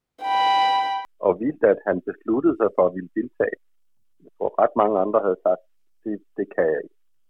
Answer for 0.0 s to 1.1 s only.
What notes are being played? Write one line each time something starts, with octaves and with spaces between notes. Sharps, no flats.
G5 B5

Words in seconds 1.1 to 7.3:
og vildt, at han besluttede sig for at ville deltage. Jeg tror, ret mange andre havde sagt, det, det kan jeg ikke.